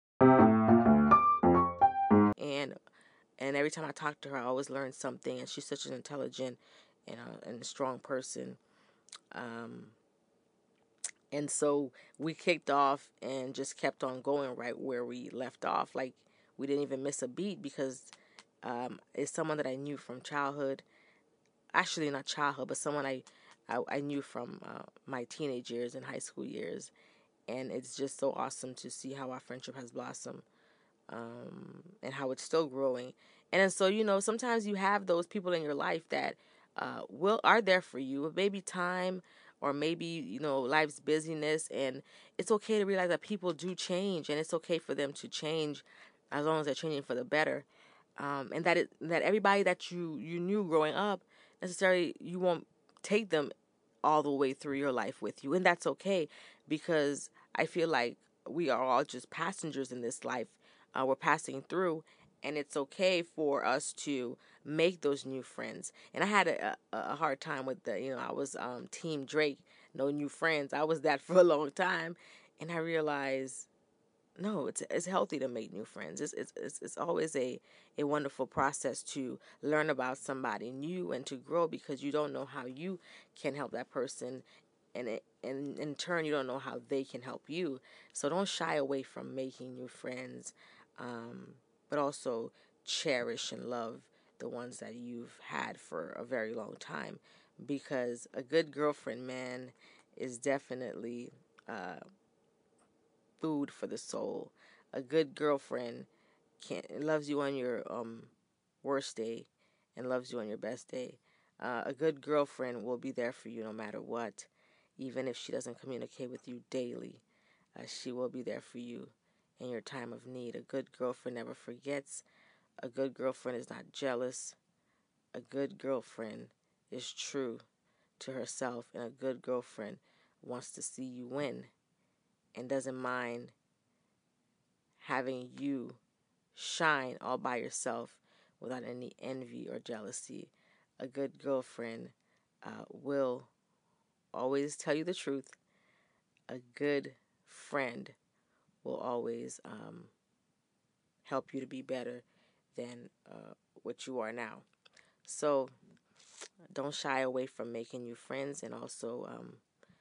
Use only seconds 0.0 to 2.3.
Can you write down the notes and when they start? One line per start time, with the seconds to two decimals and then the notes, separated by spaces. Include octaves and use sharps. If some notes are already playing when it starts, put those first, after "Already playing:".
0.21 C3
0.39 A2
0.68 A#2
0.85 D2
1.11 D6
1.43 F2
1.55 C#6
1.81 G5
2.11 G#2